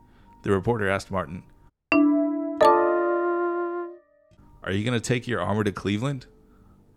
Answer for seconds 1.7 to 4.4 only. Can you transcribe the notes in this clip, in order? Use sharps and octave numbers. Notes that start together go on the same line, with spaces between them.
D4 E4
F4 A4 D5 D#5 A5 D6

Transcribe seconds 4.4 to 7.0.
Are you going to take your armor to Cleveland?